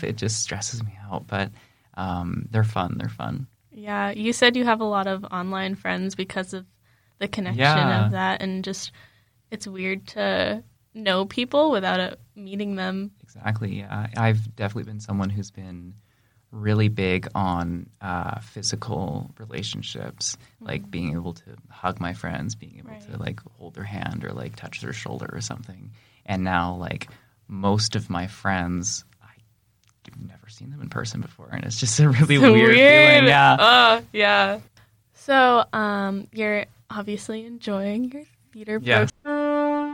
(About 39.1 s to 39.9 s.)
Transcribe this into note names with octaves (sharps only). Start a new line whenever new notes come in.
D4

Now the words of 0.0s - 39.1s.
It just stresses me out. But um, they're fun. They're fun. Yeah, you said you have a lot of online friends because of the connection Yeah. of that, and just it's weird to know people without uh meeting them. Exactly. Yeah, I, I've definitely been someone who's been really big on uh, physical relationships, like being able to hug my friends, being able to like hold their hand or like touch their shoulder or something. And now, like most of my friends, I've never seen them in person before, and it's just a really So weird, feeling. Yeah. Uh, yeah. So, um, you're obviously enjoying your theater Yes.